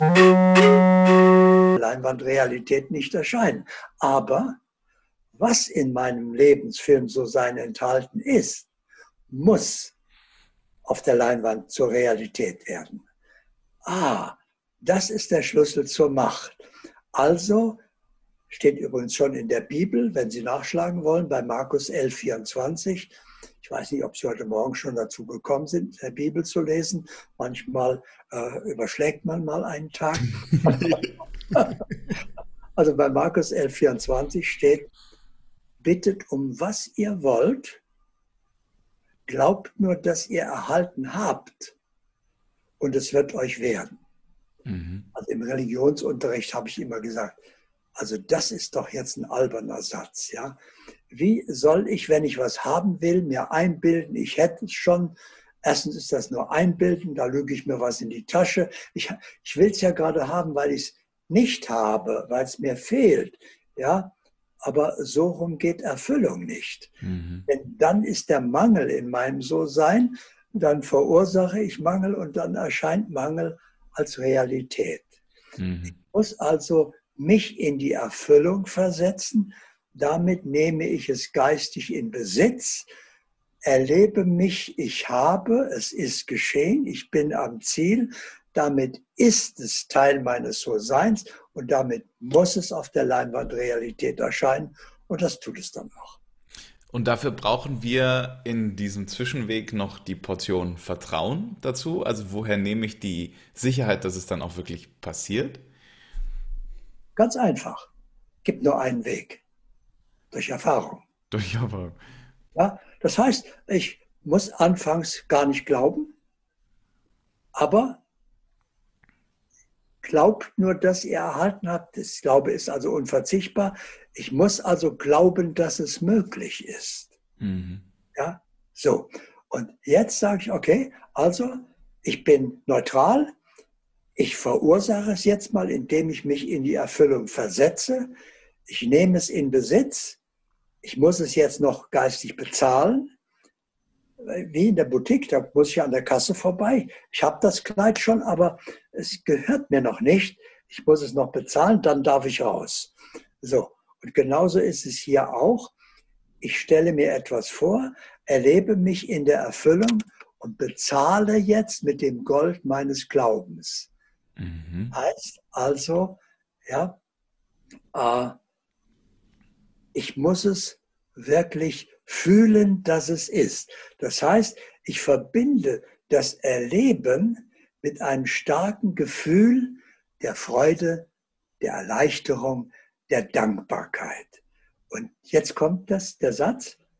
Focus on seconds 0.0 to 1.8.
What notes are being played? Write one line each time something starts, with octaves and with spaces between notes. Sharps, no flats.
D#3
F3
F#3 F#4
F#4
G#4
F#4